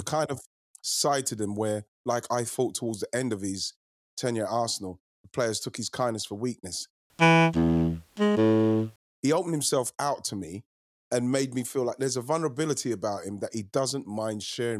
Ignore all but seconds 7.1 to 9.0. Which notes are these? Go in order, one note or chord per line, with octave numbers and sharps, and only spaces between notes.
E3
E2
G#3
A2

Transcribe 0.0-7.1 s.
the kind of side to them where, like I thought towards the end of his tenure at Arsenal, the players took his kindness for weakness.